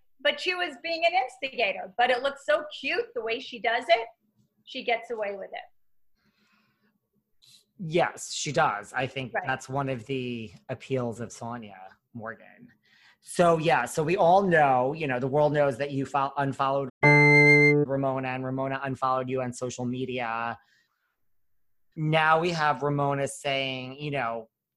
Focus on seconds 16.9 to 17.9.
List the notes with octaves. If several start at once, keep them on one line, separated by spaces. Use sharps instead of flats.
D3 C7